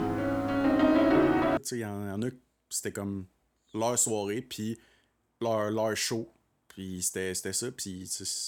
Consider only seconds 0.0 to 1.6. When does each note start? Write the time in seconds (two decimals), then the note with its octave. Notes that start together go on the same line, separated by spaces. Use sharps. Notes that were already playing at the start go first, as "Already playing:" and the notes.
Already playing: G#2 E3 G#3 C4
0.18 C#4
0.48 C#4
0.64 C4 D#4
0.79 C4 D#4
0.95 C#4 E4
1.10 E2 C#3 E3 D#4 F#4
1.42 C#4 E4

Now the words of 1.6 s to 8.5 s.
Tu sais, il y, y en a, c'était comme leur soirée, puis leur, leur show. Puis c'était c'était ça, puis c'est